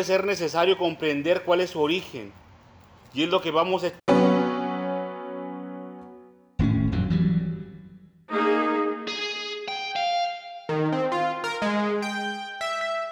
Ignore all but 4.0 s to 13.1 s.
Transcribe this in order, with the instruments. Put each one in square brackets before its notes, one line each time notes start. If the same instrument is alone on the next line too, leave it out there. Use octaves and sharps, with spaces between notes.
[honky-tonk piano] F#3 B3 C#4
[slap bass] D#1 A2 A#3 C#4
G1 F2 D3 F#3
E3 F#3 G3
[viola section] A#3 D#4 G#4
[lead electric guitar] G#4
G5
F5
[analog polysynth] D#3
C4
F4
A#4
G#3
G5
E5
E5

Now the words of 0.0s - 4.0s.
ser necesario comprender cuál es su origen. Y es lo que vamos